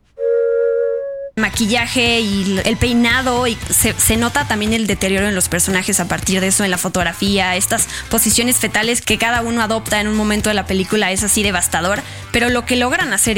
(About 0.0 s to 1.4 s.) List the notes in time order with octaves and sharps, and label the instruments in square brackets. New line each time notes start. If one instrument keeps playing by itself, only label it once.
[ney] A#4 [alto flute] C#5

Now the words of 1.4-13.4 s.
maquillaje y el peinado y se, nota también el deterioro en los personajes a partir de eso en la fotografía, estas posiciones fetales que cada uno adopta en un momento de la película es así devastador, pero lo que logran hacer